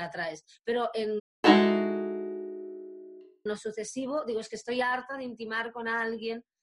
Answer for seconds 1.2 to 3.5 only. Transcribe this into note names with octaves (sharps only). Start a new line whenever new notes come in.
G#3 D#4 E4 F#4 A4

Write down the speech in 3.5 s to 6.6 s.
lo sucesivo, digo, es que estoy harta de intimar con alguien